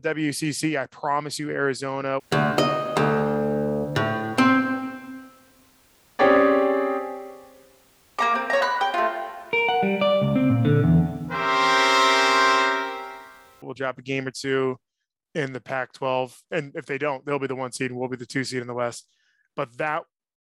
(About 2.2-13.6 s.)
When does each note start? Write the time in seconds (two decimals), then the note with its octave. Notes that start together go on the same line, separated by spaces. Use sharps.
2.32 D2
2.58 D#5
2.97 D2
3.96 A2
4.38 C4
6.19 C4 C#4 G4 G#4 C#5 D5
8.19 A#3 A#5 D6
8.35 C4
8.50 C#5 A#5
8.62 B5 F#6
8.81 G5
8.94 A3 F4
9.53 A#4
9.68 F#5
9.83 G3
10.01 D5
10.22 C#2
10.36 C4
10.50 A#2
10.65 D3
10.84 E2
11.30 C4 C#4 G4 A#4 C5 E5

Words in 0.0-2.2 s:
WCC. I promise you, Arizona